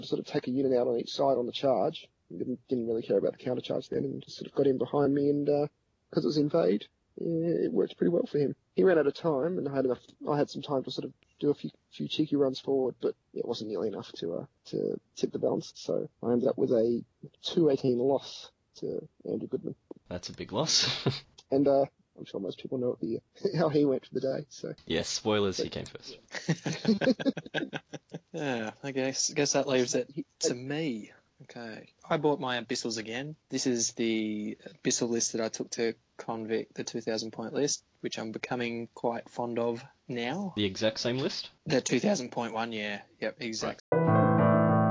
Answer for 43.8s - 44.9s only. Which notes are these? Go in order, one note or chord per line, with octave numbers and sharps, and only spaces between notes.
E3 B4
A2
C5
E3
A2 D5
E3
A2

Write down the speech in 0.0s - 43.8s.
to sort of take a unit out on each side on the charge. He didn't, didn't really care about the counter charge then and just sort of got in behind me and because it was invade, yeah, it worked pretty well for him. He ran out of time and I had enough, I had some time to sort of do a few, few cheeky runs forward, but it wasn't nearly enough to, uh, to tip the balance. So I ended up with a 218 loss to Andrew Goodman. That's a big loss. And uh, I'm sure most people know what the how he went for the day. So yes, spoilers, he came first. Yeah, I guess guess that leaves it to me. Okay. I bought my Abyssals again. This is the Abyssal list that I took to Convict, the 2000 point list, which I'm becoming quite fond of now. The exact same list? The 2000 point one, yeah. Yep, exact Right.